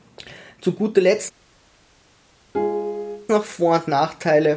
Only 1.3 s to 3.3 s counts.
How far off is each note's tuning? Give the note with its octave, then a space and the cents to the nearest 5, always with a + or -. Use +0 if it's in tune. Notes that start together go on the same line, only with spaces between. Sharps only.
G#3 -35 F4 -20 G#4 +0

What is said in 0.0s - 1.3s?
Zu guter Letzt